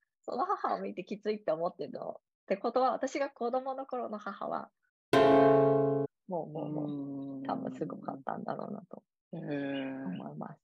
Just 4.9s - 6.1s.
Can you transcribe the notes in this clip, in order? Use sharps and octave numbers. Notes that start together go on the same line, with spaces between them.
C#3 A3 C5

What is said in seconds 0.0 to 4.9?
その母を見てきついって思ってるのってことは、私が子供の頃の母は、